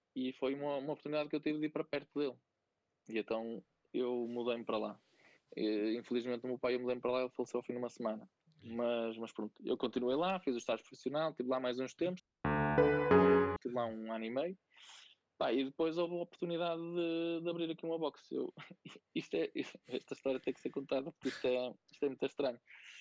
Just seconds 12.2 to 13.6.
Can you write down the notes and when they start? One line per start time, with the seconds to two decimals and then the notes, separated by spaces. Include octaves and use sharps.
12.44 D2
12.78 D3 B4
13.11 F#2 G#4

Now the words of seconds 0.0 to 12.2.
e foi uma, uma oportunidade que eu tive de ir para perto dele. E então eu mudei-me para lá. E, infelizmente o meu pai eu mudei-me para lá, ele faleceu ao fim de uma semana. Mas, mas pronto, eu continuei lá, fiz o estágio profissional, estive lá mais uns tempos,